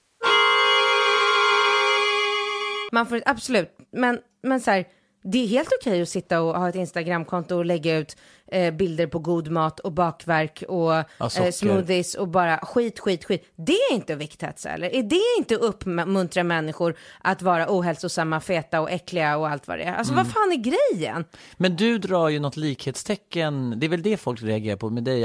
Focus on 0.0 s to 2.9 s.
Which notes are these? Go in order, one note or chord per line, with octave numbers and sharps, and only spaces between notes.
G#4 A#4 C5 C#6 D6